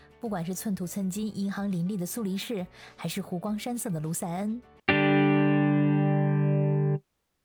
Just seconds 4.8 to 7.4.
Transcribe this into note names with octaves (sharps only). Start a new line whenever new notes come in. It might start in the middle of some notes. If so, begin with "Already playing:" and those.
D3 G3 D4 G4